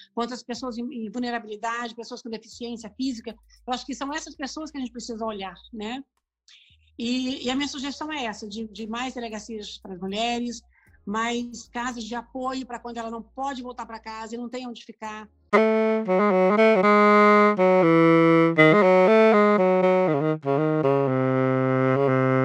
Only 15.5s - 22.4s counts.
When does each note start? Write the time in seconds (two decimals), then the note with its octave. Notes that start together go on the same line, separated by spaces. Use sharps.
15.53 G#3
15.57 A3
16.08 F#3
16.20 G#3
16.31 F#3
16.51 G#3
16.58 A3
16.76 F#3
16.83 G#3
17.58 F#3
17.83 E3
18.58 D#3
18.73 G#3
18.83 F#3
19.08 A3
19.33 G#3
19.58 F#3
19.82 F#3
20.08 D#3
20.14 C#3
20.21 D#3
20.45 C#3
20.58 D#3
20.83 C#3
21.08 C3
21.97 C#3
22.08 C3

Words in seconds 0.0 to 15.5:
contra as pessoas em, vulnerabilidade, pessoas com deficiência física. Eu acho que são essas pessoas que a gente precisa olhar, né? E, e, a minha sugestão é essa, de, de mais delegacias para as mulheres, mais casas de apoio para quando ela não pode voltar para casa e não tem onde ficar,